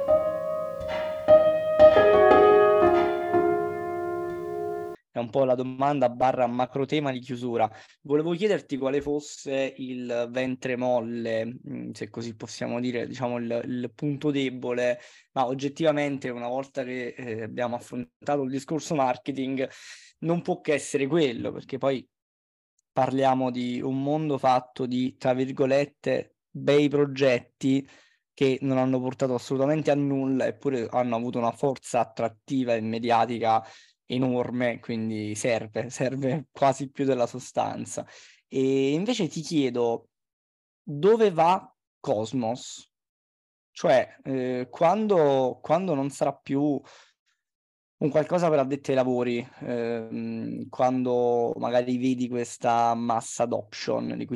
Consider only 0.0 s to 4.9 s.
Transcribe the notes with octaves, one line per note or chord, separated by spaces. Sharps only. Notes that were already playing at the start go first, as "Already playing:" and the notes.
Already playing: C5 C#5
D#5
D#5
D#5
G#4
F#4
G#4
F4
F4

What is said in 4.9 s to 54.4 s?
è un po' la domanda barra macro tema di chiusura. Volevo chiederti quale fosse il ventre molle, se così possiamo dire, diciamo il, il punto debole, ma oggettivamente una volta che eh, abbiamo affrontato il discorso marketing non può che essere quello, perché poi parliamo di un mondo fatto di, tra virgolette, bei progetti che non hanno portato assolutamente a nulla, eppure hanno avuto una forza attrattiva e mediatica enorme, quindi serve, serve quasi più della sostanza. E invece ti chiedo, dove va Cosmos? Cioè, eh, quando, quando non sarà più un qualcosa per addetti ai lavori, ehm, quando magari vedi questa massa adoption di cui